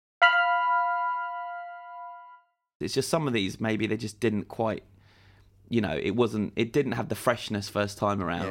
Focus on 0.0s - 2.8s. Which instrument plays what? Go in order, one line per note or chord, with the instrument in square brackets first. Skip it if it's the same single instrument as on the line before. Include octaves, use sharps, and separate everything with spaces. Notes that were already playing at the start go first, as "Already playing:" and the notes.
[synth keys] F5 B5 F6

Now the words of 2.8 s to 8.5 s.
It's just some of these, maybe they just didn't quite, you know, it wasn't, it didn't have the freshness first time around.